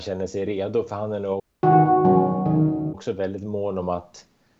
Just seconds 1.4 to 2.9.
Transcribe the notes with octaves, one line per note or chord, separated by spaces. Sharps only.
D#3 F#4
F#3 C#4
D#3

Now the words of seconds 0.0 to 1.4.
känner sig redo. För han är nog